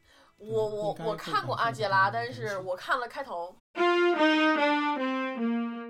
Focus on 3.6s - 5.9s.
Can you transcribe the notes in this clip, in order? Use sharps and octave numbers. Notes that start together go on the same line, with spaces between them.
F4
D#4
D4
C4
A#3